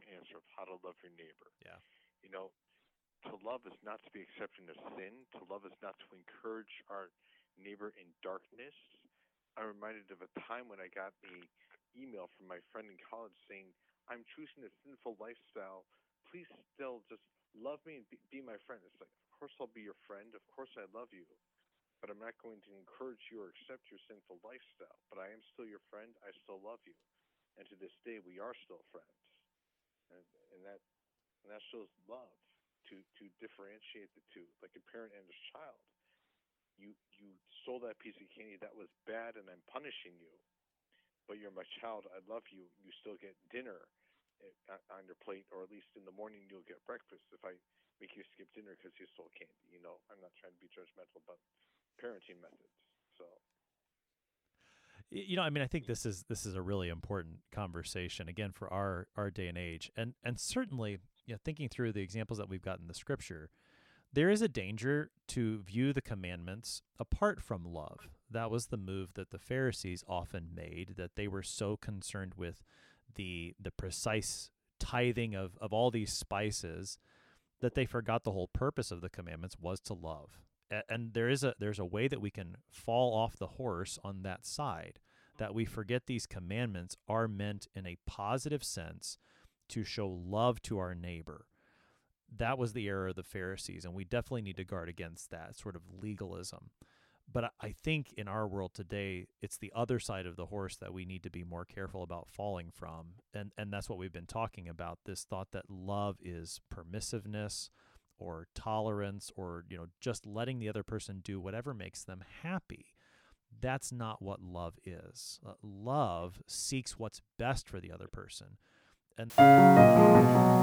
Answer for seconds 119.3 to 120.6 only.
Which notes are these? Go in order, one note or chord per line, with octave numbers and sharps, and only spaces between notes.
C#3 F5
F#3
A#2 D#5
F3 G#3
B2
F#3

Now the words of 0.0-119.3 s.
answer of how to love your neighbor. Yeah. You know, to love is not to be accepting of sin. To love is not to encourage our neighbor in darkness. I'm reminded of a time when I got a email from my friend in college saying, "I'm choosing a sinful lifestyle. Please still just love me and be, be my friend." It's like, of course I'll be your friend. Of course I love you, but I'm not going to encourage you or accept your sinful lifestyle. But I am still your friend. I still love you, and to this day we are still friends, and, and that and that shows love to to differentiate the two, like a parent and a child. You you stole that piece of candy that was bad, and I'm punishing you. But you're my child. I love you. You still get dinner eh, on your plate, or at least in the morning you'll get breakfast. If I make you skip dinner because you stole candy, you know, I'm not trying to be judgmental about parenting methods. So you know i mean i think this is this is a really important conversation again for our our day and age and and certainly you know, thinking through the examples that we've got in the scripture, there is a danger to view the commandments apart from love. That was the move that the Pharisees often made, that they were so concerned with the the precise tithing of, of all these spices that they forgot the whole purpose of the commandments was to love. And there is a there's a way that we can fall off the horse on that side, that we forget these commandments are meant in a positive sense to show love to our neighbor. That was the error of the Pharisees, and we definitely need to guard against that sort of legalism. But I think in our world today, it's the other side of the horse that we need to be more careful about falling from. And, and that's what we've been talking about this thought that love is permissiveness or tolerance or you know just letting the other person do whatever makes them happy. That's not what love is. Uh, love seeks what's best for the other person. And